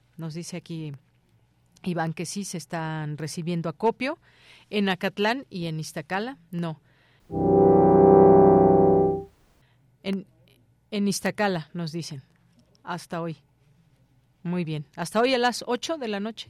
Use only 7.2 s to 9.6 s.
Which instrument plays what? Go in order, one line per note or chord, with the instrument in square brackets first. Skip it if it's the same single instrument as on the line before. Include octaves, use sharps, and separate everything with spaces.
[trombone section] C2 G2 E3 F#3 G4